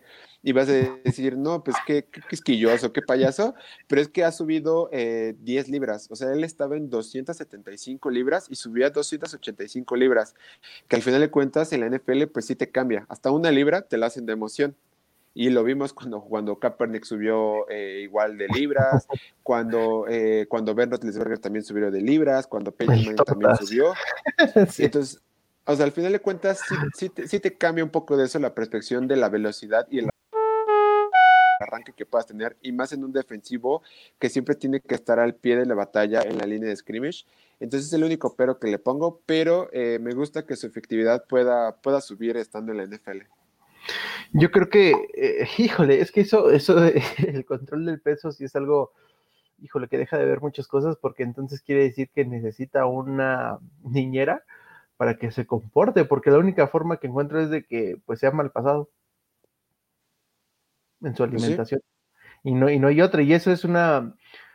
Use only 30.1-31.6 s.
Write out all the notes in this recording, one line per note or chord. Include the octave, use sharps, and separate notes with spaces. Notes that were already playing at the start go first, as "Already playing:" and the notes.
A4
G#4
F#5